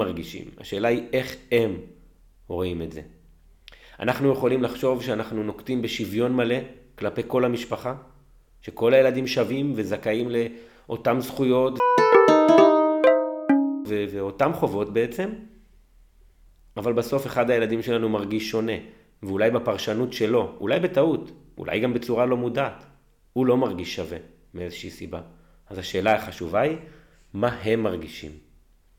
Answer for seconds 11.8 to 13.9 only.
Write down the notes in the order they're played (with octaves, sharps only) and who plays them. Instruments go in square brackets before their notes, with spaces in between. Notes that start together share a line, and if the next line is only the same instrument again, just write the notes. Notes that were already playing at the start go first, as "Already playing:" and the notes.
Already playing: [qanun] B4
A4
[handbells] G4 A#4
[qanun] D#4
E4
[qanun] D#4 [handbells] G4
[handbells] C5 E5
C#4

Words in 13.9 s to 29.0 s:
ואותן חובות בעצם, אבל בסוף אחד הילדים שלנו מרגיש שונה, ואולי בפרשנות שלו, אולי בטעות, אולי גם בצורה לא מודעת, הוא לא מרגיש שווה מאיזושהי סיבה. אז השאלה החשובה היא, מה הם מרגישים?